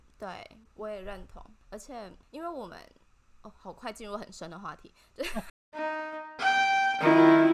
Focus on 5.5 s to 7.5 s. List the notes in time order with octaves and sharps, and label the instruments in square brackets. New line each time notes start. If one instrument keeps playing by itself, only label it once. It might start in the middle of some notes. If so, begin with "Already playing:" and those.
[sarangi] D#4
G5
[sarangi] D#3 [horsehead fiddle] E4 F4